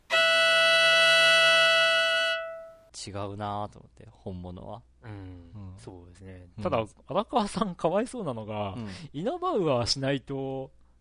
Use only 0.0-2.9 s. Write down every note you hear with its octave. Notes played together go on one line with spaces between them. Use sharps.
E5 F#6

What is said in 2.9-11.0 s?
違うなーと思って、本物は。うん、うん、そうですね。ただ、荒川さんかわいそうなのが、うん、イナバウアーしないと、